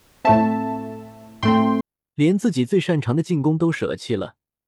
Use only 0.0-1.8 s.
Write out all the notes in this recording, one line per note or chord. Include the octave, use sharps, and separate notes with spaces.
A2 A3 C4 E5 A5
A2 A3 C4 G5 C6